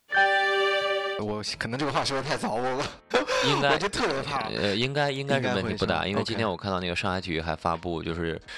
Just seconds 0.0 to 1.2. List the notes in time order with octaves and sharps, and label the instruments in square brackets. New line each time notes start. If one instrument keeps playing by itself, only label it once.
[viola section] G4 D5 [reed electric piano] G5 G6 A6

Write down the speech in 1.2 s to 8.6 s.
我可能这个话说的太早，我应 该我就特别怕。呃，应该应该是问题不大，因为今天我看到那个上海体育还发布，就是